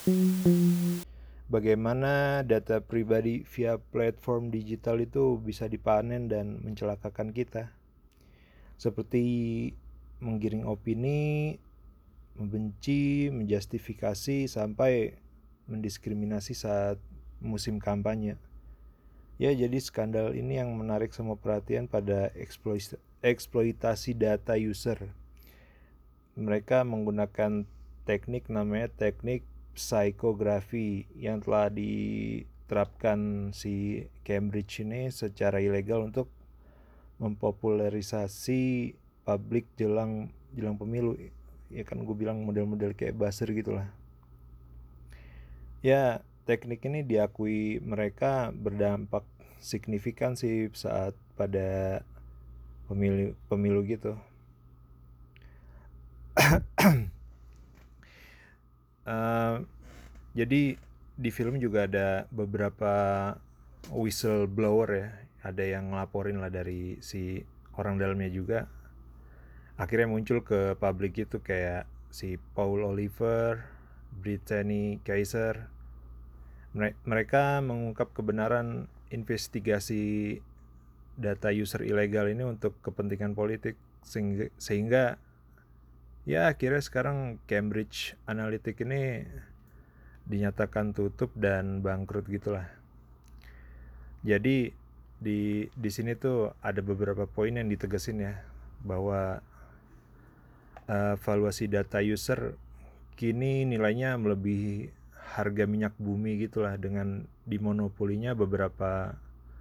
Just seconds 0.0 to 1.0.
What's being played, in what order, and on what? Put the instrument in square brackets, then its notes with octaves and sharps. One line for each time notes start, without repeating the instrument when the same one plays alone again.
[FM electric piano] F#3
F3